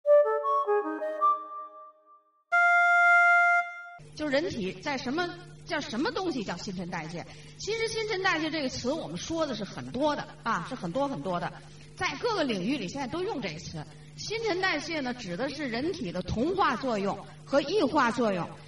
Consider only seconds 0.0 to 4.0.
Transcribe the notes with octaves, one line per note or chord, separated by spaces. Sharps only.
D5
A4
C#6
G#4
D#4
D#5
D6
F5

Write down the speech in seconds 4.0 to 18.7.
就是人体在什么叫什么东西叫新陈代谢。其实新陈代谢这个词我们说的是很多的啊，是很多很多的，在各个领域里现在都用这个词。新陈代谢呢，指的是人体的同化作用和异化作用。